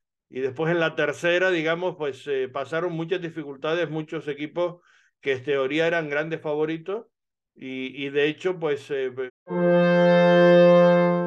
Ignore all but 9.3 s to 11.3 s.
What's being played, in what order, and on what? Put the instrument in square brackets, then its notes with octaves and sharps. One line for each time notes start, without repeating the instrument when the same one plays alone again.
[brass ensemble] F3 A4 C5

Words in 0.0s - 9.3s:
Y después en la tercera, digamos, pues eh, pasaron muchas dificultades, muchos equipos que en teoría eran grandes favoritos y, y de hecho, pues eh,